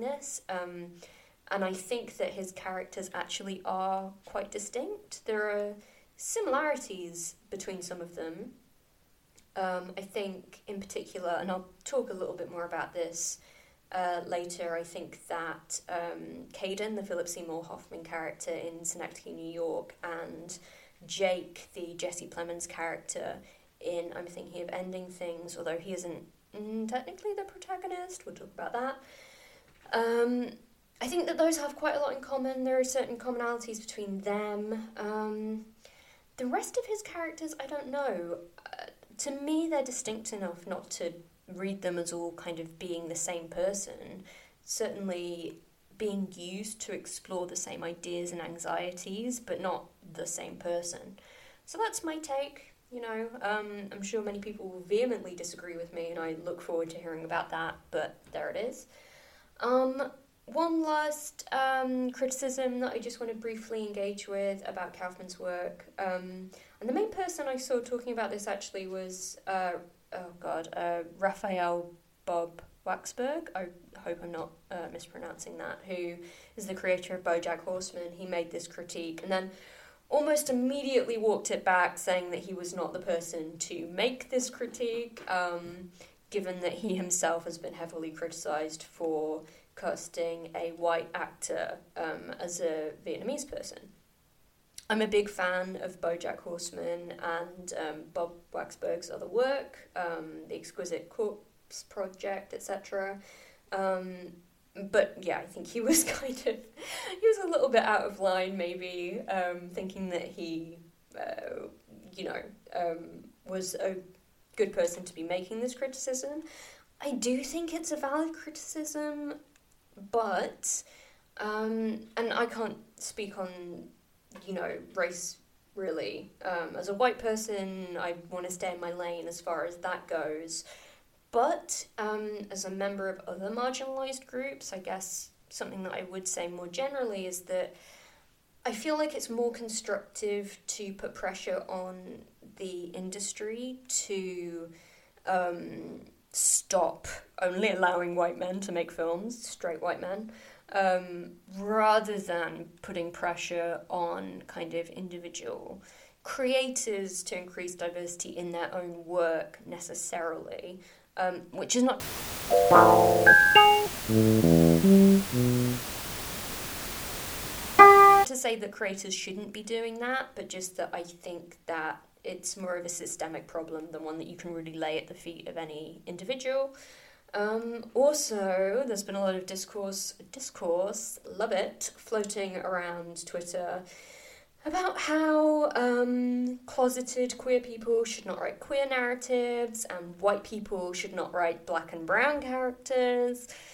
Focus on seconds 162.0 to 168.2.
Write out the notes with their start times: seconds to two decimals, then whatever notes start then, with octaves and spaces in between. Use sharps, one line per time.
162.50 B4 D5 F5
162.71 A2 F3
163.26 G#5 G6 G#6
163.55 G#4 G#5 C#7 F7
164.09 A2
164.43 E2
164.83 G3
165.33 B2
167.79 G4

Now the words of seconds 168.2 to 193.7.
to say that creators shouldn't be doing that, but just that I think that it's more of a systemic problem than one that you can really lay at the feet of any individual. Um, also, there's been a lot of discourse, discourse, love it, floating around Twitter about how um, closeted queer people should not write queer narratives and white people should not write black and brown characters.